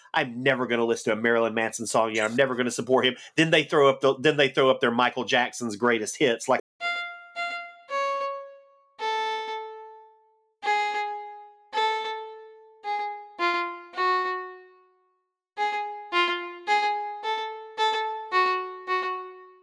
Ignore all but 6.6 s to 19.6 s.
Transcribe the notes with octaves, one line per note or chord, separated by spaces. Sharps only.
F5
F5
C#5
A4
G#4
A4
G#4
F4
F#4
G#4
F4
G#4
A4
A4
F#4
F#4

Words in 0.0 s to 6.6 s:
I'm never going to listen to a Marilyn Manson song again. I'm never going to support him. Then they throw up the then they throw up their Michael Jackson's greatest hits, like